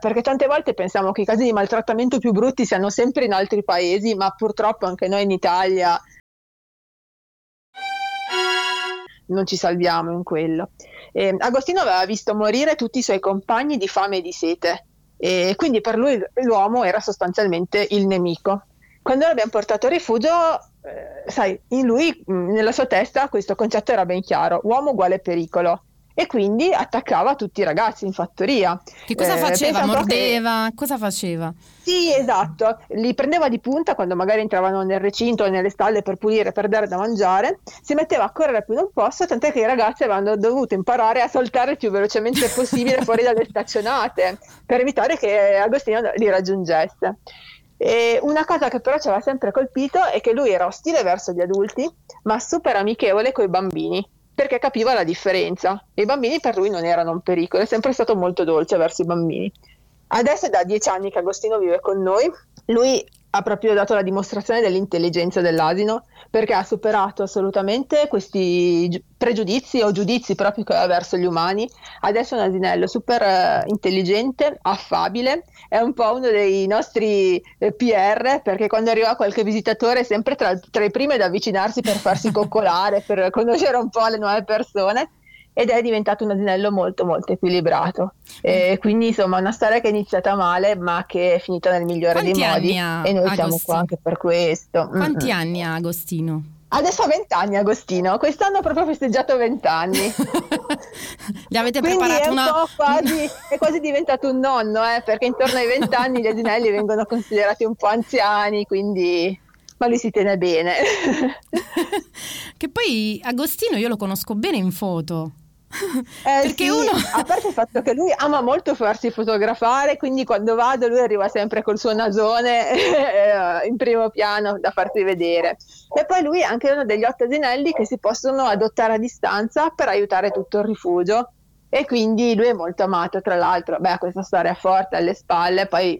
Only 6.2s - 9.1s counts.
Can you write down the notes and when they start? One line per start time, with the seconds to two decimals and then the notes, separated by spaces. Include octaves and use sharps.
7.80 G5
8.30 F#4 B5 F6 G#6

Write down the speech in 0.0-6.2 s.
perché tante volte pensiamo che i casi di maltrattamento più brutti siano sempre in altri paesi, ma purtroppo anche noi in Italia